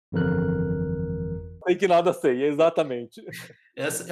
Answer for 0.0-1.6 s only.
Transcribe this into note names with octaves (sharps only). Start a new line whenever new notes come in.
G1 F2 E3 A#4 F#6